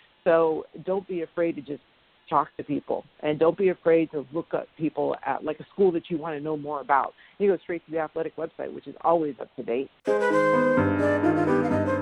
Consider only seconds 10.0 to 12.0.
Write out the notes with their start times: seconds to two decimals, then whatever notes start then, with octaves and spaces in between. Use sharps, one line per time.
10.07 G#3 C5
10.20 B4
10.30 D#3 C5
10.53 B3
10.77 G2
11.00 G#3 D5
11.23 D#3 F4
11.36 F4
11.47 B3 G4
11.63 F5
11.70 G2 D#5
11.86 C5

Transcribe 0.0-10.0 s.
So don't be afraid to just talk to people, and don't be afraid to look up people at like a school that you want to know more about. You go straight to the athletic website, which is always up to date.